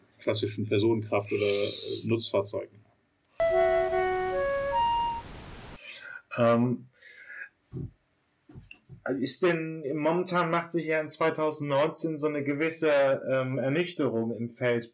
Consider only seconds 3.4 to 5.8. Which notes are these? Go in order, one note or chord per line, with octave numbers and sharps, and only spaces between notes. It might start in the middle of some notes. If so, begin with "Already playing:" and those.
Already playing: E5
F#4
F#4
C#5
A#5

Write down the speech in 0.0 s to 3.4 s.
klassischen Personenkraft- oder äh, Nutzfahrzeugen.